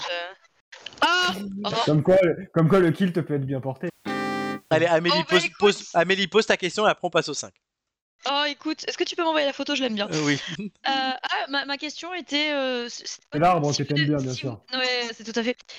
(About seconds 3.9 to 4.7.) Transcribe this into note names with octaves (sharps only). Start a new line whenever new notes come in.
G#2 D3 C4 G4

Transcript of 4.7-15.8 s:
Allez, Amélie, Oh, bah, pose, pose- Amélie, pose ta question et après on passe au 5. Oh, écoute, est-ce que tu peux m'envoyer la photo? Je l'aime bien. Euh, oui. Euh, ah, ma, ma question était. Euh, C'est l'arbre si que t'aimes bien, bien si sûr. vous- Ouais, c'est tout à fait.